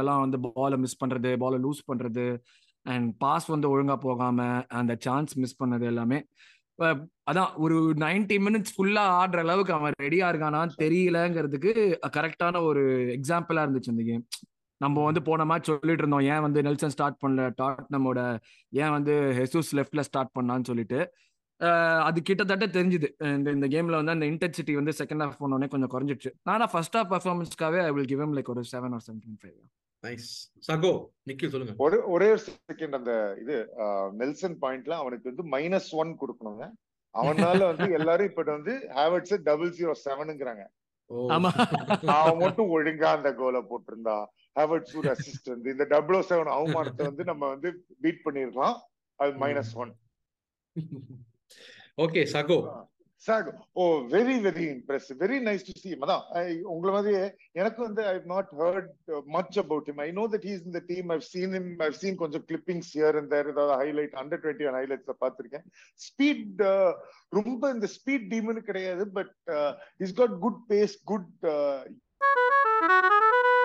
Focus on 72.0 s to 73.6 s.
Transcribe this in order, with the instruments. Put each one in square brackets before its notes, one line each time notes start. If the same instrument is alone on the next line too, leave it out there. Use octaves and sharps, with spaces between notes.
[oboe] C#5
B4
C#5
A4
E4
F#4
F#4
G#4
A4
B4
B4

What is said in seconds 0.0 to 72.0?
எல்லாம் வந்து பாலை மிஸ் பண்றது பாலை லூஸ் பண்றது. அண்ட் பாஸ் வந்து ஒழுங்கா போகாம அந்த சான்ஸ் மிஸ் பண்ணது எல்லாமே அதான் ஒரு நைன்டி மினிட்ஸ் ஃபுல்லா ஆடுற அளவுக்கு அவன் ரெடியா இருக்கானான்னு தெரியலங்கிறதுக்கு கரெக்டான ஒரு எக்ஸாம்பிளா இருந்துச்சு இந்த கேம் நம்ம வந்து போன மேட்ச் சொல்லிட்டு இருந்தோம் ஏன் வந்து நெல்சன் ஸ்டார்ட் பண்ணல? டாட் நம்மோட ஏன் வந்து ஹெசூஸ் லெஃப்ட்ல ஸ்டார்ட் பண்ணான்னு சொல்லிட்டு. அது கிட்டத்தட்ட தெரிஞ்சுது. இந்த இந்த கேம்ல வந்து அந்த இன்டென்சிட்டி வந்து செகண்ட் ஹாஃப் போனோடனே கொஞ்சம் குறைஞ்சிடுச்சு. நானா ஃபர்ஸ்ட் ஹாஃப் பர்ஃபார்மன்ஸ்க்காகவே ஐ வில் கிவ் லைக் ஒரு seven or seven point five nice சகோ நிக்கில் சொல்லுங்க. ஒரு ஒரே ஒரு செகண்ட் அந்த இது நெல்சன் பாயிண்ட்ல அவனுக்கு வந்து மைனஸ் ஒன் கொடுக்கணுங்க. அவனால வந்து எல்லாரும் இப்ப வந்து ஹேவர்ட்ஸ் டபுள் ஜீரோ செவனுங்கிறாங்க ஆமா. அவன் மட்டும் ஒழுங்கா அந்த கோலை போட்டிருந்தா ஹேவர்ட்ஸ் ஒரு அசிஸ்ட் வந்து இந்த டபுள் செவன் அவமானத்தை வந்து நம்ம வந்து பீட் பண்ணிருக்கலாம் அது மைனஸ் ஒன் ஓகே சகோ சாக் ஓ very very impress very nice to see அதான் உங்களை மாதிரி எனக்கு வந்து I not heard much about him I know that he's இந்த team I've seen him I've seen கொஞ்சம் கிளிப்பிங்ஸ் ஹியர் இந்த ஏதாவது ஹைலைட் அண்டர் டுவெண்ட்டி ஒன் ஹைலைட்ஸ்ல பார்த்திருக்கேன். ஸ்பீட் ரொம்ப இந்த ஸ்பீட் டீம்னு கிடையாது but is got good pace good